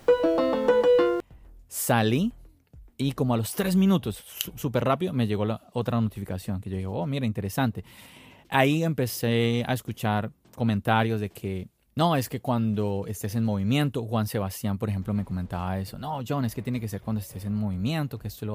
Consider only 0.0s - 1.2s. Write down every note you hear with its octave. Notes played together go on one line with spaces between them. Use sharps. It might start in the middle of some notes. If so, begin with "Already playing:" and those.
B4
E4
C4
A3
B4
B4
F4